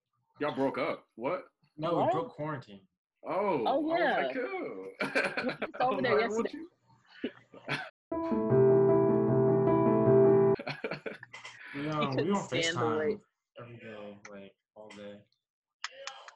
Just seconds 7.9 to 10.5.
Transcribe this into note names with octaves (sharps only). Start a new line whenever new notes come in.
E4
A3
C3
E3
E4
A3
C3
E3
E4
A3
C3
E3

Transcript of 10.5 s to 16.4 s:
We um, we couldn't on FaceTime every day, like all day.